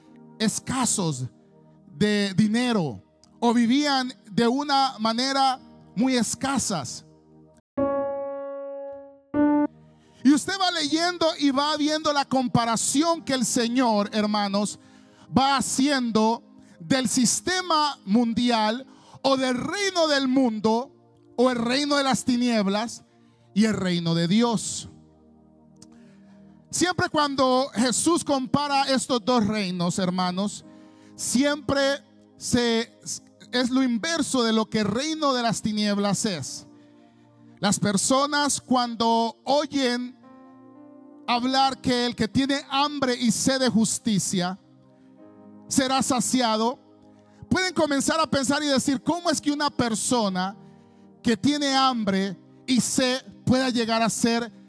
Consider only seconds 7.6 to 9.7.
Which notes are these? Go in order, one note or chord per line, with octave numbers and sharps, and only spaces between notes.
C#4
D4